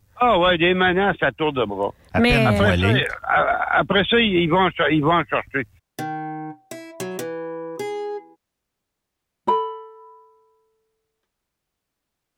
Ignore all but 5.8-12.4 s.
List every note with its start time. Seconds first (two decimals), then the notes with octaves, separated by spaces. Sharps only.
5.99 D#3
6.71 E4
7.00 F#3
7.19 E3
7.79 G#4
9.47 A4 B5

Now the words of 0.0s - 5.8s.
Ah ouais, des menaces à tour de bras. Mais- Après euh, après ça, ils vont, ils vont en chercher.